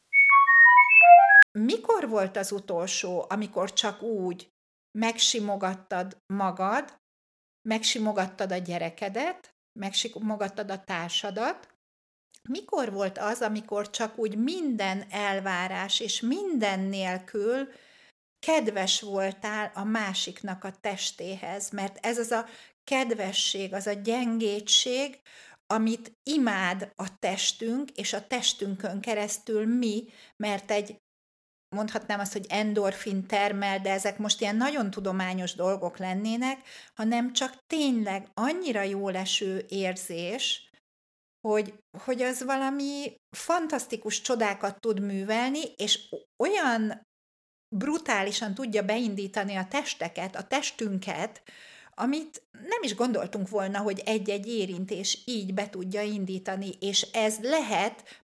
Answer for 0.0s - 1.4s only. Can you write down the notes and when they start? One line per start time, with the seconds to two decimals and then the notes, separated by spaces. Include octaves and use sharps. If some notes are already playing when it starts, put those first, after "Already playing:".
0.14 C#7
0.31 C#6
0.47 A#6
0.65 B5
0.77 C#7
0.90 E7
1.02 F5
1.17 G5
1.29 G#6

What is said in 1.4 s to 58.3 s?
mikor volt az utolsó, amikor csak úgy megsimogattad magad, megsimogattad a gyerekedet, megsimogattad a társadat, mikor volt az, amikor csak úgy minden elvárás és minden nélkül kedves voltál a másiknak a testéhez, mert ez az a kedvesség, az a gyengétség, amit imád a testünk, és a testünkön keresztül mi, mert egy mondhatnám azt, hogy endorfin termel, de ezek most ilyen nagyon tudományos dolgok lennének, hanem csak tényleg annyira jó leső érzés, hogy, hogy az valami fantasztikus csodákat tud művelni, és olyan brutálisan tudja beindítani a testeket, a testünket, amit nem is gondoltunk volna, hogy egy-egy érintés így be tudja indítani, és ez lehet